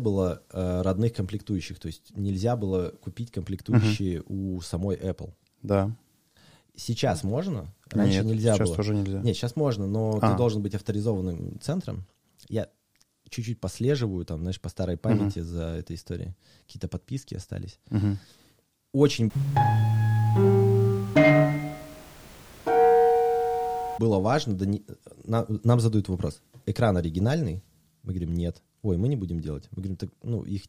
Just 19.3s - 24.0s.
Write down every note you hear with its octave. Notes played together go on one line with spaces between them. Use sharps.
C#3
A2 G#5
G3
D3 D#5 C7
A#4 F#5 G5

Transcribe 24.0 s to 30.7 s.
было важно, да не- на- нам задают вопрос, экран оригинальный? Мы говорим, нет. Ой, мы не будем делать. Мы говорим, так, ну, их